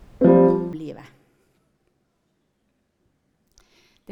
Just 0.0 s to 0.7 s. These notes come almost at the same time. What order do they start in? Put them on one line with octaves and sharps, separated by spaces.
C4 F3 G3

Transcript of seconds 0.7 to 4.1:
livet. Det